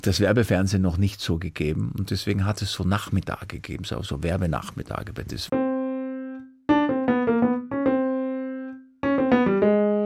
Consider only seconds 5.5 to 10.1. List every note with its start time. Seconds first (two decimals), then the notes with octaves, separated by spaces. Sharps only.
5.52 C4
6.69 D4
6.89 C4
7.08 B3
7.27 A#3
7.42 B3
7.71 C#4
7.86 C4
9.03 C#4
9.18 C4
9.32 B3
9.46 G3
9.62 G#3